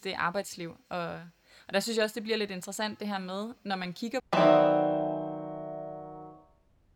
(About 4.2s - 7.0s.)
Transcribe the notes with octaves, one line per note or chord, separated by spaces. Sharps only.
D#3 F#3 B3 C4 D#4 D5 E5 G#5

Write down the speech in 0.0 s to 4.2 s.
det arbejdsliv. Og, og der synes jeg også, det bliver lidt interessant det her med, når man kigger